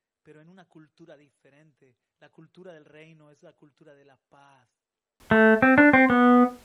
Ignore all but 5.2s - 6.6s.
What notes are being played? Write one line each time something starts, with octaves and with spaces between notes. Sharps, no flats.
A3
C4
D4
C4
B3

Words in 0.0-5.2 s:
pero en una cultura diferente. La cultura del reino es la cultura de la paz.